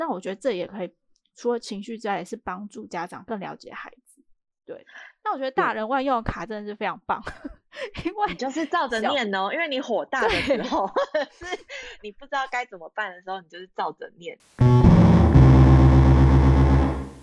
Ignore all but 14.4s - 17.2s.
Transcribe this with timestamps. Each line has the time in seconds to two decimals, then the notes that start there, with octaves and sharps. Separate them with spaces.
14.61 B2
14.84 D#2 A2 F3
15.34 C#2 C3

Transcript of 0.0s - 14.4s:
那我觉得这也可以，除了情绪之外，也是帮助家长更了解孩子。对，那我觉得大人万用卡真的是非常棒。因为你就是照着念哦，因为你火大的时候，是你不知道该怎么办的时候，你就是照着念。